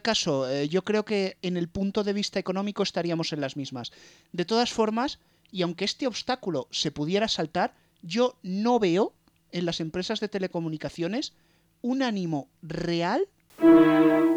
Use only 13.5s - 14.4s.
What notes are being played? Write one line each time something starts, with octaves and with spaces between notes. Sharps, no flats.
D#3 E4